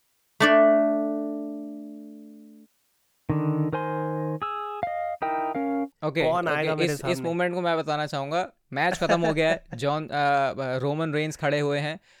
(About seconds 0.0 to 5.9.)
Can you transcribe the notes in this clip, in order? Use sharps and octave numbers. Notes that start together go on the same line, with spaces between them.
A3 D4 D5
D3 D#3
D#3 A#4 C5 G#5 C6
G#4 E6
D#5 F5
D#4 E4 A#4 G5
C#4 A#4 F5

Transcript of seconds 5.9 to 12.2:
ओके कौन okay, आएगा मेरे इस इस मोमेंट को मैं बताना चाहूँगा मैच खत्म हो गया है। जॉन रोमन रेंस खड़े हुए हैं